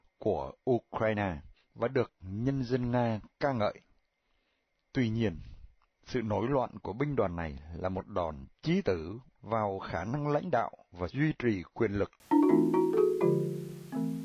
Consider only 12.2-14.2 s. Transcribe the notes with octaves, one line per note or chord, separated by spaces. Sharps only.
D4 E4
F#4
E3 A3 C4 D#4 F4
E4 F#4
A4
F#4 G#4
D3 F3 G#3 F4 G4
E3 A3 C4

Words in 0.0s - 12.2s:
của Ukraine và được nhân dân Nga ca ngợi. Tuy nhiên, sự nổi loạn của binh đoàn này là một đòn chí tử vào khả năng lãnh đạo và duy trì quyền lực